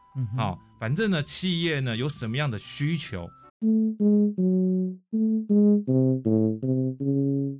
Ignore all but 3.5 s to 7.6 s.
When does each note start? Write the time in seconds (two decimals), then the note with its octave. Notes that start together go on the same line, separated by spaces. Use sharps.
3.63 A3
4.00 G#3
4.38 F#3
5.13 A3
5.49 G#3
5.88 C3
6.26 A2
6.62 C3
7.00 C#3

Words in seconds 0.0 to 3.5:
嗯反正呢，企业呢有什么样的需求，